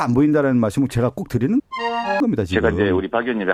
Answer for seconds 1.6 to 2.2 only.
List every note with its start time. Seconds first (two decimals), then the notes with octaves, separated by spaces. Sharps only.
1.72 C6
1.78 A#3 A#5
1.92 A#5
2.04 G3 G#5